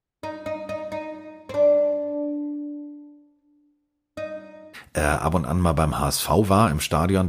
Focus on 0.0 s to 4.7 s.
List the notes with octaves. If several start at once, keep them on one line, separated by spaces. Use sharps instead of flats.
D#4
D#4
D#4
D#4
C4
D4
D#4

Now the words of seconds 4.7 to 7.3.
äh, ab und an mal beim HSV war im Stadion.